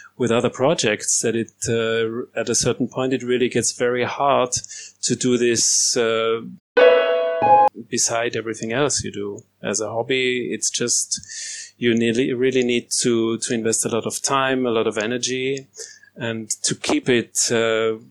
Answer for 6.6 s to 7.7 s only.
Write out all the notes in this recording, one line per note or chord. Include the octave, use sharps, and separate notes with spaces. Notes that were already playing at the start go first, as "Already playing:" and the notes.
B4 C#5 E5
C5 G#5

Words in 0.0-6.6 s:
with other projects that it uh, at a certain point it really gets very hard to do this uh,